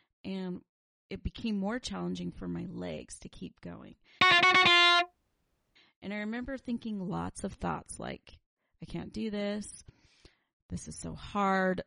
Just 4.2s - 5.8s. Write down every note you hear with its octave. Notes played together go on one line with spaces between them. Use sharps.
F#4
F4
F#4
F#4
F4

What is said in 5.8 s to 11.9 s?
And I remember thinking lots of thoughts like, I can't do this. This is so hard.